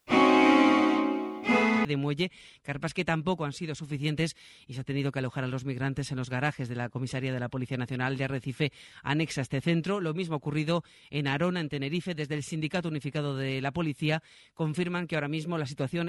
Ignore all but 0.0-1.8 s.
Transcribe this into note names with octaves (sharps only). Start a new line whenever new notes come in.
A3 C4 C#4 D#4 F#4
A3 B3 G#4